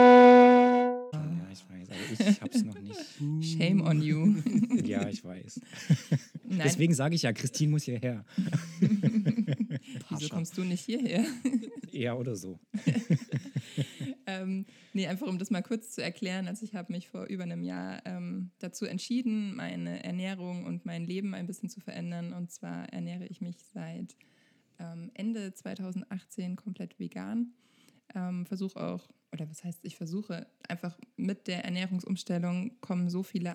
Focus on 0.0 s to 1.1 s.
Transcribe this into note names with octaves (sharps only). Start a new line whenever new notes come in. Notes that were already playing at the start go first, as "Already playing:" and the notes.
Already playing: B3